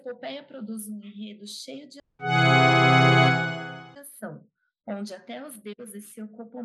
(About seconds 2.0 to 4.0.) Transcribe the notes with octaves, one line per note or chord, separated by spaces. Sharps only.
C3 E3 G#4 F#5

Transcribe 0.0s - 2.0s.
epopeia produz um enredo cheio de